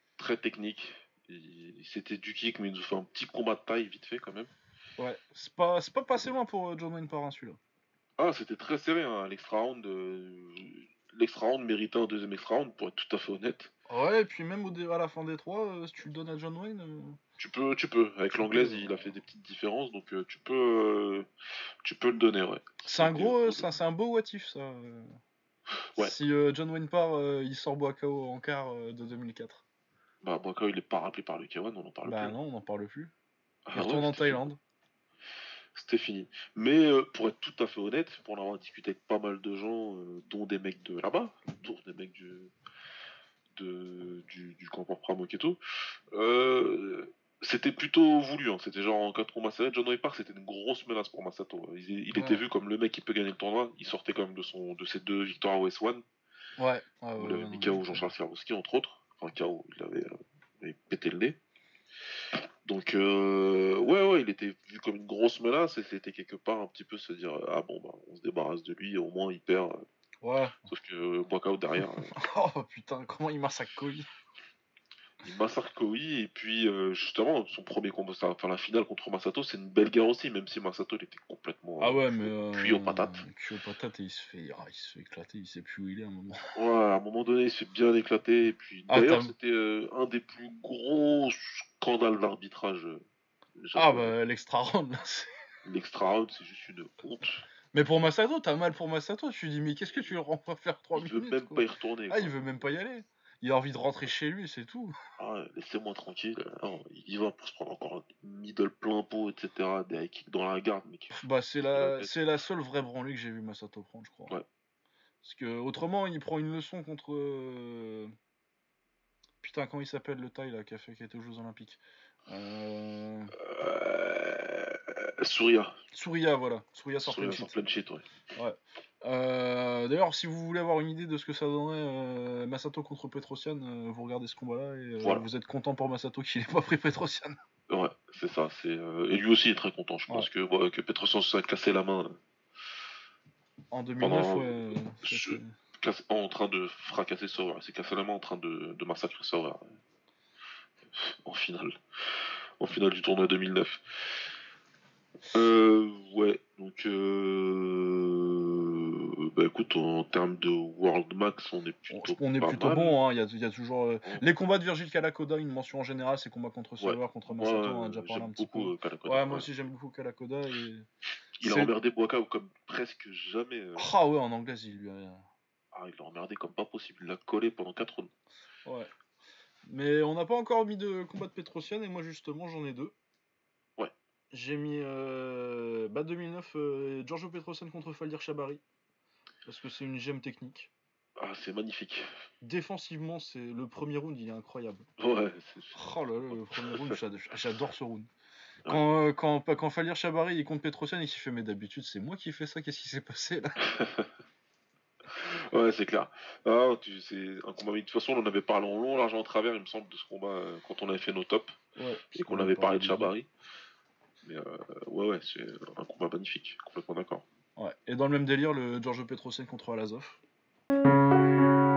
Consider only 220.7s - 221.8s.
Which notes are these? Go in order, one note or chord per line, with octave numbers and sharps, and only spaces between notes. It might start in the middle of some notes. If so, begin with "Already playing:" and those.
Already playing: C#4
C#3
F#4
C#4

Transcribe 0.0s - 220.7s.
très technique. C'était du kick mais il nous fait un petit combat de taille vite fait quand même. Ouais, c'est pas c'est pas passé loin pour euh, John Wayne Parr hein, celui-là. Ah, c'était très serré, hein. l'extra round. euh, L'extra round méritait un deuxième extra round, pour être tout à fait honnête. Ouais, et puis même au dé- à la fin des trois, euh, si tu le donnes à John Wayne. euh, Tu peux, tu peux. Avec l'anglaise, il a fait des petites différences, donc tu peux, tu peux le donner, ouais. C'est un gros, c'est un, c'est un beau what if ça. Ouais. Si euh, John Wayne part, euh, il sort Boakao en quart euh, de 2004. Bah, quand il est pas rappelé par le K1, on en parle Bah plus. non, on n'en parle plus. Ah Il ouais, retourne en. Thaïlande. C'était fini. Mais pour être tout à fait honnête, pour en avoir discuté avec pas mal de gens, dont des mecs de là-bas, dont des mecs du, de, du, du camp Pramoketo, euh, c'était plutôt voulu. Hein. C'était genre en 4 combats John Ray Park, c'était une grosse menace pour Masato. Il, il Ouais. était vu comme le mec qui peut gagner le tournoi. Il sortait quand même de, son, de ses deux victoires au S1. Ouais. ouais, où ouais, il avait non, mis non, KO Jean-Charles Skarowski, entre autres. Enfin, KO, il avait, euh, il avait pété le nez. Donc, euh, ouais, ouais, il était vu comme une grosse menace et c'était quelque part un petit peu se dire Ah bon, bah, on se débarrasse de lui, au moins il perd. Ouais. Sauf que euh, Boakao derrière, euh, Oh putain, comment il massacre Cody il massacre Koi et puis euh, justement, son premier combat, enfin la finale contre Masato, c'est une belle guerre aussi, même si Masato il était complètement Ah ouais, euh, mais. Euh, cuit aux patates. Cuit aux patates et il se fait, ah, il se fait éclater, il sait plus où il est à un moment. Ouais, à un moment donné, il s'est bien éclaté. Et puis, Ah, d'ailleurs, c'était euh, un des plus gros scandales d'arbitrage. euh, Ah bah l'extra round là. c'est- L'extra round, c'est juste une honte. Mais pour Masato, t'as mal pour Masato. Tu dis mais qu'est-ce que tu le rends faire 3 il veut minutes même quoi. pas y retourner. Ah quoi. il veut même pas y aller. Il a envie de rentrer chez lui, c'est tout. Ah, laissez-moi tranquille. Non, il y va pour se prendre encore un middle plein pot, etc. Des kicks dans la garde. Mais qui- Bah c'est la c'est la seule vraie branlée que j'ai vu Masato prendre, je crois. Ouais. Parce que autrement, il prend une leçon contre euh, putain comment il s'appelle le Thaï là qui a fait qui a été aux Jeux Olympiques? Euh... Euh... Surya. Surya voilà, Surya sort plein sur shit. plein de shit, ouais. Euh, D'ailleurs, si vous voulez avoir une idée de ce que ça donnerait euh, Masato contre Petrosian, euh, vous regardez ce combat-là et Voilà. vous êtes content pour Masato qu'il ait pas pris Petrosian. Ouais, c'est ça. C'est Et lui aussi est très content. Je pense que, bon, que Petrosyan se soit cassé la main. En 2009, Pendant- ouais. je- c'était- cassé- en train de fracasser Sauer. Il s'est cassé la main en train de, de massacrer Sauer. En finale. En finale du tournoi 2009. Euh, ouais, donc euh, bah écoute, en termes de World Max, on est plutôt, on est pas plutôt mal. bon, hein. il y, y a toujours. euh, Ouais. Les combats de Virgil Kalakoda, une mention en général, c'est combats contre Sauer, contre Masato, on en a déjà parlé un petit peu. euh, Kalakoda, Ouais, moi aussi j'aime beaucoup Kalakoda. Et... Il a emmerdé Boakao comme presque jamais. euh, Ah ouais, en anglaise, il lui a. Ah, il l'a emmerdé comme pas possible. Il l'a collé pendant 4 rounds. Ouais. Mais on n'a pas encore mis de combat de Petrosian, et moi justement j'en ai deux. Ouais. J'ai mis euh, bah, 2009 euh, Giorgio Petrosian contre Faldir Chabari. Parce que c'est une gemme technique. Ah, c'est magnifique. Défensivement, c'est le premier round, il est incroyable. Ouais, c'est- Oh là là, le premier round, j'ad- j'adore ce round. Quand, euh, quand, Chabari il contre Petrosian et qu'il fait mais d'habitude c'est moi qui fais ça, qu'est-ce qui s'est passé là? Ouais, c'est clair. Ah, tu, c'est un combat. De toute façon, on en avait parlé en long, large en travers, il me semble, de ce combat euh, quand on avait fait nos tops Ouais. et qu'on avait parlé de Chabari. Mais euh, ouais, ouais, c'est un combat magnifique. Complètement d'accord. Ouais. Et dans le même délire, le Giorgio Petrosian contre Alazov.